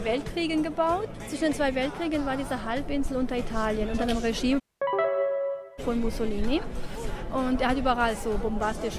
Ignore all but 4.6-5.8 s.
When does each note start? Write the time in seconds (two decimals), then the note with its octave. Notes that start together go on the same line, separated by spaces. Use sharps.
4.81 C#5
4.87 B5
4.93 G4
4.99 E5
5.04 C#5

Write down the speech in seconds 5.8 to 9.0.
von Mussolini. Und er hat überall so bombastisch